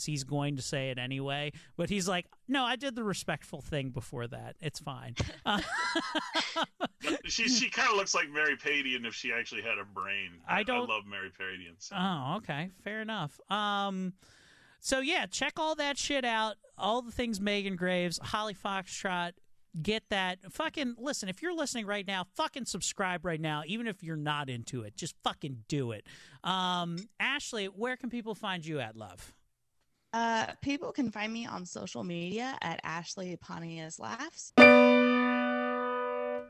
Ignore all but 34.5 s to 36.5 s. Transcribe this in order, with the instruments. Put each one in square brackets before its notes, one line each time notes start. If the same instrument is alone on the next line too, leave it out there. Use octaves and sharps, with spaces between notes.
[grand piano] B3 D5 D7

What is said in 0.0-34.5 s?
He's going to say it anyway. But he's like, "No, I did the respectful thing before that. It's fine." Uh, she she kind of looks like Mary Padian if she actually had a brain. I don't- I love Mary Padian. So. Oh, okay, fair enough. Um, so yeah, check all that shit out. All the things Megan Graves, Holly Foxtrot. Get that. Fucking listen. If you're listening right now, fucking subscribe right now. Even if you're not into it, just fucking do it. Um, Ashley, where can people find you at, love? Uh, people can find me on social media at Ashley Pontius Laughs.